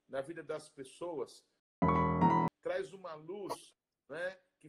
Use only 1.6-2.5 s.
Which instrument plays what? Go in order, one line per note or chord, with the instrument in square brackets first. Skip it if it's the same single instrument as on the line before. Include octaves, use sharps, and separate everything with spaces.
[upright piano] E1 [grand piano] B5
[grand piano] C#6
B5
[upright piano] E2 [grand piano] A#5
[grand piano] B5